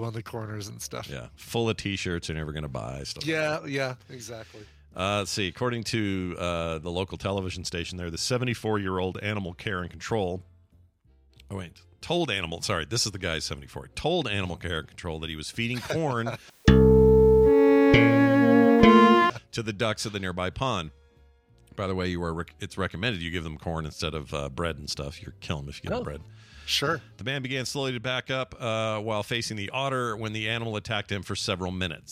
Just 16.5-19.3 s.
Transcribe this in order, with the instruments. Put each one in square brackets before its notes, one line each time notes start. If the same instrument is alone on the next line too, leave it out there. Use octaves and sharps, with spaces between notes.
[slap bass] C2 [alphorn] A4
[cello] C#4
[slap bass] A#2
[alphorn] A#3
[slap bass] A3 [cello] F4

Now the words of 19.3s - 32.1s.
to the ducks at the nearby pond. By the way, you are rec- it's recommended you give them corn instead of uh, bread and stuff. You're killing them if you give them Oh. bread. Sure. The man began slowly to back up uh, while facing the otter when the animal attacked him for several minutes.